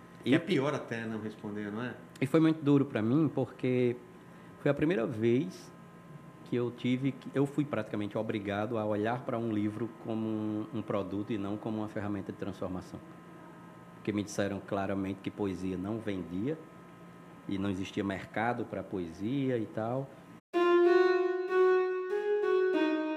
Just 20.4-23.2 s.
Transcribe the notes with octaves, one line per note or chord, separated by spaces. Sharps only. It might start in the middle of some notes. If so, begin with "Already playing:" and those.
F4
F#4
F#4
G#4
F#4
D#4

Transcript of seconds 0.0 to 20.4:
E é pior até não responder, não é? E foi muito duro para mim, porque foi a primeira vez que eu tive, eu fui praticamente obrigado a olhar para um livro como um, um produto e não como uma ferramenta de transformação. Porque me disseram claramente que poesia não vendia e não existia mercado para poesia e tal.